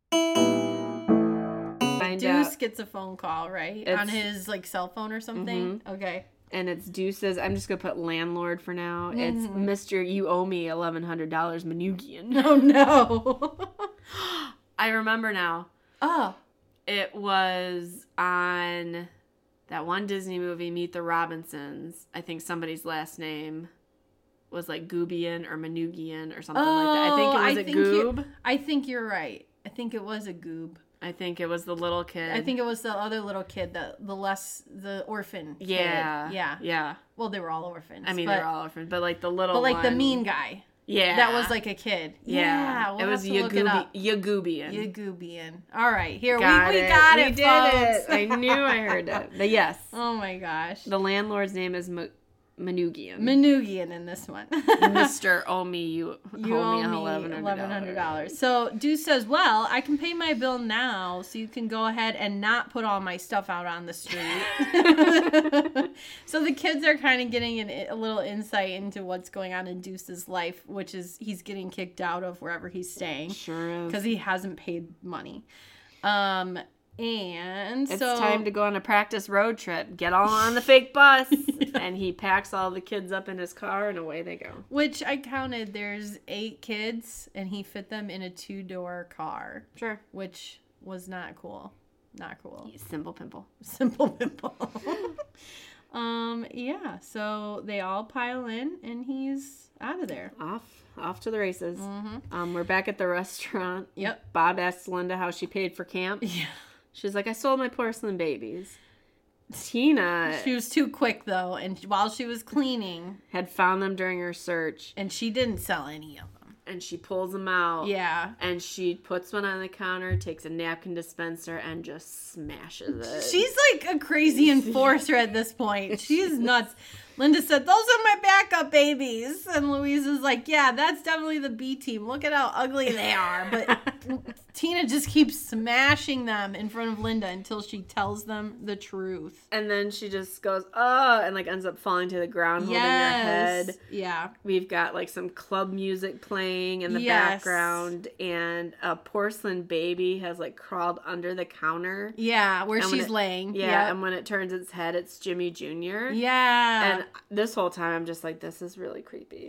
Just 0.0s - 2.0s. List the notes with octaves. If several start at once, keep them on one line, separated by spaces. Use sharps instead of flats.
E4
A#2 G3 B3 D#4 E4
A1 A2 E3 A3
C#3 B3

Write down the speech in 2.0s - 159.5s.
find Deuce out gets a phone call, right? It's- On his, like, cell phone or something. Mm-hmm. Okay. and it's Deuce's. I'm just gonna put landlord for now. It's Mm-hmm. Mister. You owe me eleven hundred dollars, Manugian. Oh, no. I remember now. oh. It was on that one Disney movie, Meet the Robinsons. I think somebody's last name was like Goobian or Manugian or something like that. I think Oh, it was I a think you- Goob. I think you're right. I think it was a goob. I think it was the little kid. I think it was the other little kid, the the less the orphan. kid. Yeah. yeah. Yeah. Well, they were all orphans. I mean, but, they're all orphans, but like the little but like the mean guy. Yeah. That was like a kid. Yeah. we'll it was have to it up. Yagoobian. All right, here Got we, we it. got we it, did folks. it. I knew I heard it. But yes. oh my gosh. The landlord's name is Manugian. Manugian in this one. Mr. Owe me, you, You owe me me $1,100. eleven hundred dollars. So Deuce says, "Well, I can pay my bill now, so you can go ahead and not put all my stuff out on the street." so the kids are kind of getting an, a little insight into what's going on in Deuce's life, which is he's getting kicked out of wherever he's staying Sure because he hasn't paid money. Um, and It's so time to go on a practice road trip. Get all on the fake bus. And he packs all the kids up in his car and away they go. which I counted. There's eight kids, and he fit them in a two door car, Sure. which was not cool. Not cool. Simple pimple. Simple pimple. um, yeah. So they all pile in, and he's out of there. Off off to the races. Mm-hmm. Um, we're back at the restaurant. Yep. Bob asks Linda how she paid for camp. Yeah. She's like, I sold my porcelain babies. Tina She was too quick though, and while she was cleaning, had found them during her search, and she didn't sell any of them. and she pulls them out. Yeah. And she puts one on the counter, takes a napkin dispenser, and just smashes it. She's like a crazy enforcer at this point. She's nuts. Linda said, Those are my backup babies. And Louise is like, Yeah, that's definitely the B team. Look at how ugly they are. But Tina just keeps smashing them in front of Linda until she tells them the truth. and then she just goes, oh, and like ends up falling to the ground, holding her head. Yeah. We've got like some club music playing in the Yes. background, and a porcelain baby has like crawled under the counter. Yeah, where she's it- laying. Yeah, Yeah. and when it turns its head, it's Jimmy Jr. Yeah. And this whole time, I'm just like, this is really creepy.